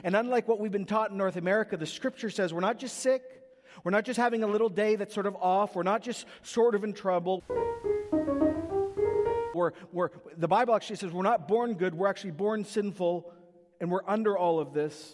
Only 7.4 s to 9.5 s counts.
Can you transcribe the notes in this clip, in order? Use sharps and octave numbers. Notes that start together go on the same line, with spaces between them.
B4
A#4
G#4
D#4
C#4
D#4
E4
G4
G#4
A#4
G#4
A#4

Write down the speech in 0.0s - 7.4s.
And unlike what we've been taught in North America, the scripture says we're not just sick. We're not just having a little day that's sort of off. We're not just sort of in trouble.